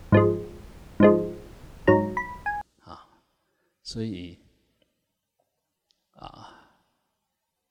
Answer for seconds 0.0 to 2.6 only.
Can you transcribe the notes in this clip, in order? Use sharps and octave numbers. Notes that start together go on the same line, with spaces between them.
G#2 F3 G#3
G#2 F3 G#3
G#2 F#3 A#5
B5
G#5